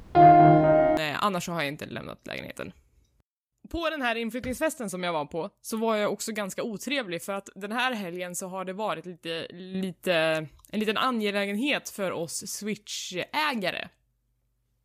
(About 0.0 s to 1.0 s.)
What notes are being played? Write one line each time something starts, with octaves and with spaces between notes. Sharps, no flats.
D#3 F4
D#3
D#4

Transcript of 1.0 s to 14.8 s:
eh, annars så har jag inte lämnat lägenheten. På den här inflyttningsfesten som jag var på så var jag också ganska otrevlig för att den här helgen så har det varit lite, lite, en liten angelägenhet för oss Switch-ägare.